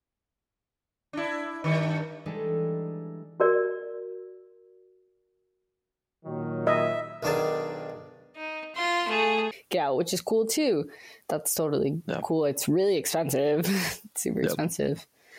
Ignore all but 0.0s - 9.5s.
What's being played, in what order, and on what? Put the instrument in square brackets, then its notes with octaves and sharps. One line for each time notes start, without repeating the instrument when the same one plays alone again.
[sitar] D4 E4
G2 D#3
[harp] E3 G3 G#3 D4 D#4 A4
[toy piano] F#4 A#4 D5
[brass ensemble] A#2 D#3 F#3
[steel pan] D#5 [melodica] E5
[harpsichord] B1 D#3 D4 G#4 A5
[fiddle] D#4
F4 C6
A3 G#4